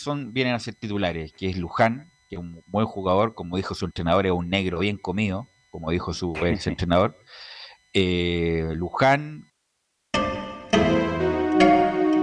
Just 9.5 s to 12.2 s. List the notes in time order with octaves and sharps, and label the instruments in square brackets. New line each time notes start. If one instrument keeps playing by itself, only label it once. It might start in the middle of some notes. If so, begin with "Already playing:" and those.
[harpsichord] D4 C5
[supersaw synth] E2 E4 C5 [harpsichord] A3 G#4
[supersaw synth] D#4 F#4
[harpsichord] C#5 F5 C#6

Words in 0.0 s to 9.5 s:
son vienen a ser titulares, que es Luján, que es un buen jugador, como dijo su entrenador, es un negro bien comido, como dijo su ex entrenador. Eh, Luján,